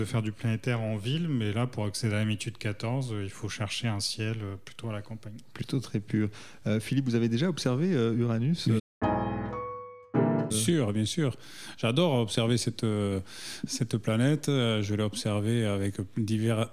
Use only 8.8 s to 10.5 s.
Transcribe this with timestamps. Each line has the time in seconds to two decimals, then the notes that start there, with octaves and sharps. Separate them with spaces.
9.02 B1 G#2 E4 D#5 G#5
9.50 B4 C#6
10.14 A#2 D3 E3 G3 A#3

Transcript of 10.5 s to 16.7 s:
sûr, bien sûr. J'adore observer cette, cette planète. Je l'ai observé avec divers,